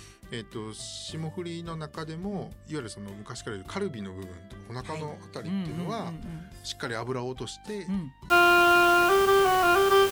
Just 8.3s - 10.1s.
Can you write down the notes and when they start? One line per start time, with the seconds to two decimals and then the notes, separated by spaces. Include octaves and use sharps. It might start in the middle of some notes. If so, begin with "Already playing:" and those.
Already playing: F4
9.09 G4
9.27 G4
9.45 F#4
9.63 F4
9.76 G4
9.90 G4